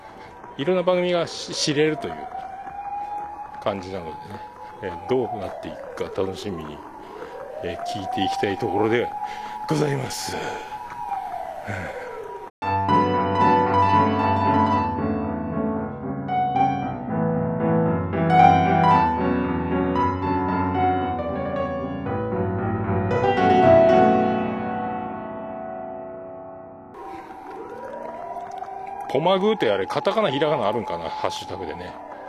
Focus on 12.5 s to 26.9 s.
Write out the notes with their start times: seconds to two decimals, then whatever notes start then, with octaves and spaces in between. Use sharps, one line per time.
12.62 G2 A5
12.88 D3 F#3 B3 B5
13.14 G2
13.35 B5
13.40 D3 F#3 B3 A5
13.66 G2
13.74 B5
13.82 A5
13.89 B5
13.93 D3 A3 C#4
14.19 G2 A5
14.36 A5
14.46 D3 A3 C#4
14.54 B5
14.66 B5
14.72 E2 A5
14.98 D3 A3 C#4
15.24 E2
15.50 D3 A3 C#4
15.76 C#2
16.02 C#3 G3 C#4
16.28 C#2 F#5
16.55 C#3 G3 C#4 G5
16.82 B1
17.07 A2 E3 B3
17.34 B1
17.60 A2 E3 B3
17.86 F#2
18.13 E3 G3
18.30 F#5
18.39 F#2 G5
18.66 E3 G3
18.83 B5
18.91 E2 A5
19.17 B2 F#3 C#4
19.44 E2
19.70 B2 F#3 C#4
19.95 F#2 B5
20.22 D3 F#3 C#4 A5
20.48 F#2 A5
20.74 D3 F#3 C#4 F#5
21.00 E2 F#5
21.19 D5
21.28 C#3 G3
21.36 C#5
21.45 D5
21.53 E2 C#5
21.79 C#3 G3
22.05 A1 B4
22.31 G2 F#3
22.59 A1
22.84 G2 F#3
23.11 B1 B4
23.23 G4
23.37 B2 F#3 A3 C#4 F#4
23.50 F#4
23.63 B1 E4
23.89 B2 F#3 A3 C#4 F#4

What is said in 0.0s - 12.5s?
いろんな番組が知れるという感じなのでね、えー、どうなっていくか楽しみに、えー、聞いていきたいところでございます。